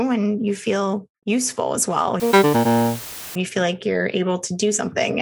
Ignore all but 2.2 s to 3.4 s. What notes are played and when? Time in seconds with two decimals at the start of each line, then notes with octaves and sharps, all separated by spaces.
2.22 A#3
2.33 G3
2.43 D3
2.54 A#2
2.65 A#2